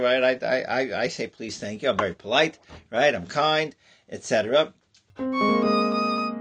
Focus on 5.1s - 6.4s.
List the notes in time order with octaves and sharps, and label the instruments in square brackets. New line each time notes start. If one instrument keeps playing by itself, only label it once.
[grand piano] C4
[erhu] C#6
[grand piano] G#3
A#3
[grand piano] G#3 [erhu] D#6
[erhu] D#6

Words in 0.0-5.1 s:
right? I, I, I say, please, thank you. I'm very polite, right? I'm kind, etc